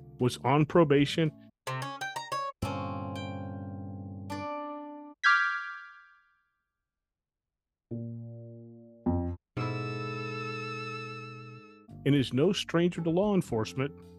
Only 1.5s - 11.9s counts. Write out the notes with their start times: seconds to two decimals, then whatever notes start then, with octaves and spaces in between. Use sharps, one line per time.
1.67 C3
1.82 C#4
2.01 G5
2.16 A#5
2.32 C#5
2.62 G2 A#2 D3 C4 C#4
3.15 G5
4.30 D4 D5
5.24 D6 F6 G6 G#6 B6
7.91 A#2
9.06 F2
9.57 G#2 B2 E4 A4 E6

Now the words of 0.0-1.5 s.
was on probation